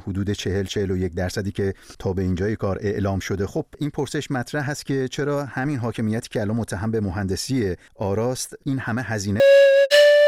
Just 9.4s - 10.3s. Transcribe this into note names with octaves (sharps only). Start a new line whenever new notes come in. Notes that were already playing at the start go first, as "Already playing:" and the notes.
Already playing: C#5
D5